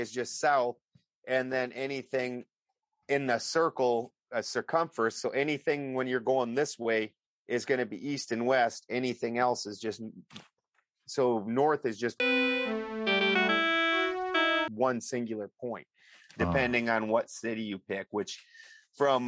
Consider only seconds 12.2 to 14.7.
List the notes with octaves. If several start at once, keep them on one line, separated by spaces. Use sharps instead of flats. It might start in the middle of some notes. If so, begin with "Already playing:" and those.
Already playing: C4 B4
A3
G3 G4
G4
F#4
E4
F#4
D#4 E4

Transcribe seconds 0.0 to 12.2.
is just south, and then anything in the circle, a circumference. So anything when you're going this way is going to be east and west. Anything else is just so north is just